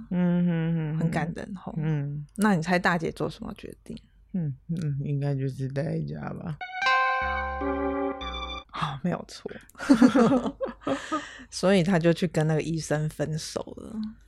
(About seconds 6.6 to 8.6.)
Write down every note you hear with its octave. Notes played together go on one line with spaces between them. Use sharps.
F#5
C5 G5
C#2
C#4 G4
B1 D6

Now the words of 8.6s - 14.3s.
好，没有错。所以他就去跟那个医生分手了。